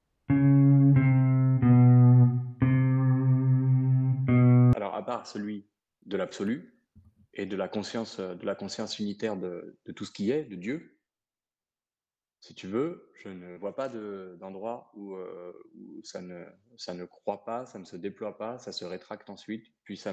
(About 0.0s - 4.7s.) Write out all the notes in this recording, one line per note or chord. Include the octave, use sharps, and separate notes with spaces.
C#3
C3
B2
C3
B2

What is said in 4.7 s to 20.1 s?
Alors, à part celui de l'absolu et de la conscience, de la conscience unitaire de, tout ce qui est, de Dieu. Si tu veux, je ne vois pas d'endroit où, euh, où, ça, ne, ça ne croit pas, ça ne se déploie pas, ça se rétracte ensuite, puis ça